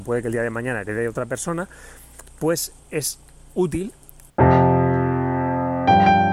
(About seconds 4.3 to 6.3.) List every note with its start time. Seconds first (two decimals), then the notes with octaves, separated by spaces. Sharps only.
4.38 F2 C3 F3
5.87 G2 F3 G5
6.06 G5